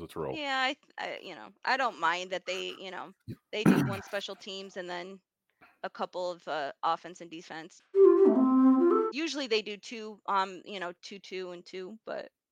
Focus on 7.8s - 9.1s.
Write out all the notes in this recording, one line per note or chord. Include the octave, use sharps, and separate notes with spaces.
G4
F4
G4
A3
C4
F4
A4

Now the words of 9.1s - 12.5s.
Usually they do two, um, you know, two, two, and two, but